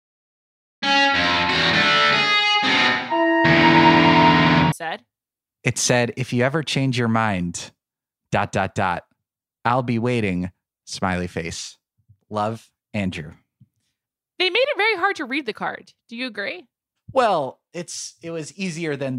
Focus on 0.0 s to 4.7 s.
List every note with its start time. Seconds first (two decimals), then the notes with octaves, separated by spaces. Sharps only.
0.84 C#4
1.14 F2
1.49 E2 F#4
1.73 A3 D4
2.12 G#4
2.63 B2 C4
3.10 E4 A#5
3.45 E2 D3